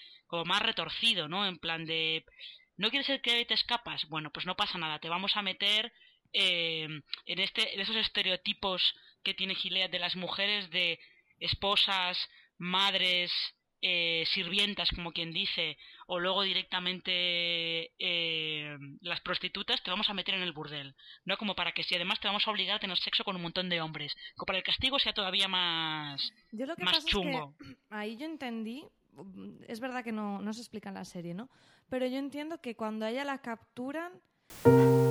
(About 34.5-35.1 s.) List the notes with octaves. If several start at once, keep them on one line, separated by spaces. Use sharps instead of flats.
C3 A#4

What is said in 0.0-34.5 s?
como más retorcido, ¿no? En plan de, ¿no quieres ser que te escapas? Bueno, pues no pasa nada, te vamos a meter eh, en, este, en esos estereotipos que tiene Gilead de las mujeres de esposas, madres, eh, sirvientas, como quien dice, o luego directamente eh, las prostitutas, te vamos a meter en el burdel. No como para que si además te vamos a obligar a tener sexo con un montón de hombres. Como para el castigo sea todavía más, yo lo que más chungo. ahí yo entendí es verdad que no, no se explica en la serie, ¿no? Pero yo entiendo que cuando a ella la capturan,